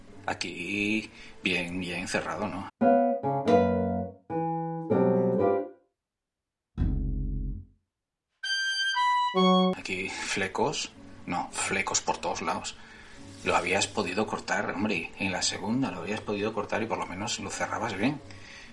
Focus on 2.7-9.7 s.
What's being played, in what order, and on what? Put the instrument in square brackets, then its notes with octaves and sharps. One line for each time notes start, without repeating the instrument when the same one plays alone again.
[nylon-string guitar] B3 C#5 F5
C#3 D4
F#2 A#3 D#4 B4 F5
E3
B2 F#3 G3 C4 A4
D4 F4 G4 B4 C5
[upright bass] F1 C#2
[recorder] G6
B5
[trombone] F#3 [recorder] C#6